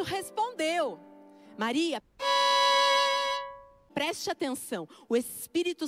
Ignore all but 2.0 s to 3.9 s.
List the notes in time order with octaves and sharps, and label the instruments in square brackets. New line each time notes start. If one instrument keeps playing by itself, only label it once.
[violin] C#5 B5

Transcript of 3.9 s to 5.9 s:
preste atenção: o Espírito